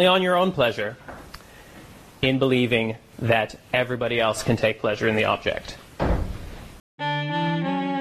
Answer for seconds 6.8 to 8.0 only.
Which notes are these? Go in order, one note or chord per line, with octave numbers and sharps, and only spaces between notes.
D3 D4
E3 D4
F#3 C#4